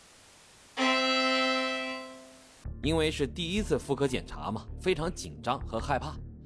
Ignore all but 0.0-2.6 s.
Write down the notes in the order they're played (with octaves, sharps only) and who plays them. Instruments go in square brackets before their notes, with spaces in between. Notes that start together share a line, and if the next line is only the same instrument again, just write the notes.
[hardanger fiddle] C4 E5